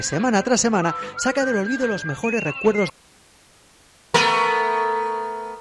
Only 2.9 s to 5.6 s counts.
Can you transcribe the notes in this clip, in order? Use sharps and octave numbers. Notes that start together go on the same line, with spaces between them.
A3 B3 A#4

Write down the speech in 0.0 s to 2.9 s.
semana tras semana saca del olvido los mejores recuerdos